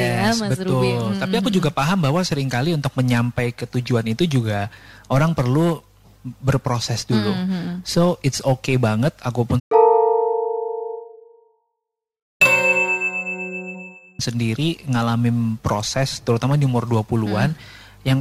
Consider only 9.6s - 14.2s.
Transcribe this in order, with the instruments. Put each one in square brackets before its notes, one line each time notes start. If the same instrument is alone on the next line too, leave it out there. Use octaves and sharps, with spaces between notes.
[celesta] A4 A#4 F5 A5 A#5
[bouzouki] F#3 C5 [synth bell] E7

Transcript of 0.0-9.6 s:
ya Yes, Mas betul. Ruby. Mm, Tapi aku juga paham bahwa sering kali untuk menyampai ke tujuan itu juga orang perlu berproses dulu. Mm-hmm. So it's okay banget aku pun